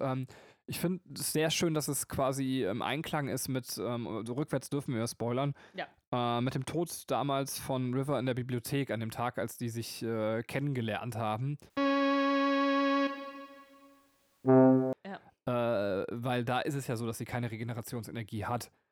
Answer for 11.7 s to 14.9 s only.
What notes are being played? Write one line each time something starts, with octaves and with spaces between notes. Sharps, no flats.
C#4
C3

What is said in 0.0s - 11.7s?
Ähm, ich finde es sehr schön, dass es quasi im Einklang ist mit, ähm, also rückwärts dürfen wir ja spoilern, Ja. äh, mit dem Tod damals von River in der Bibliothek an dem Tag, als die sich äh, kennengelernt haben.